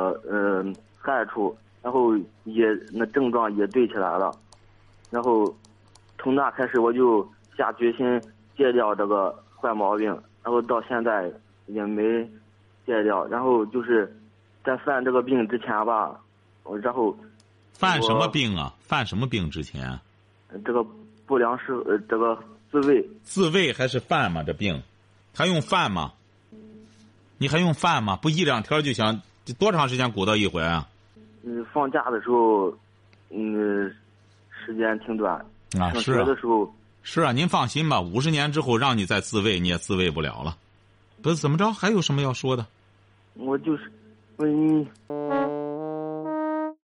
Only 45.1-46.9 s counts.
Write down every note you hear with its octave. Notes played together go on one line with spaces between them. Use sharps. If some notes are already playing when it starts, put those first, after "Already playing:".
Already playing: D3
C#4
D#3
D#4